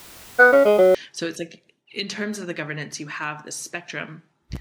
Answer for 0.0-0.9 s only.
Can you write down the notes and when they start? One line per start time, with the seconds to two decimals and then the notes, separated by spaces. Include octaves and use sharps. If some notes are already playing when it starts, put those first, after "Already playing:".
0.39 B3
0.52 C#4
0.65 G#3
0.78 F#3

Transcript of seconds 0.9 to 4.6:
So it's like, in terms of the governance, you have this spectrum